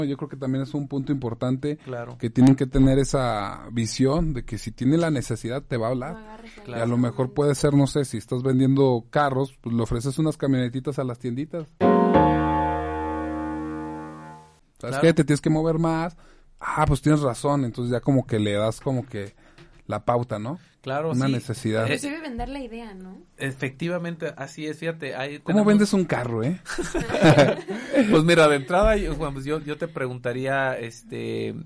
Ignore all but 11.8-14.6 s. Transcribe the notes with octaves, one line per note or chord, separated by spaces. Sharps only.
F#3 G#3 A#3 B3 C#4
D#2 C5 C#5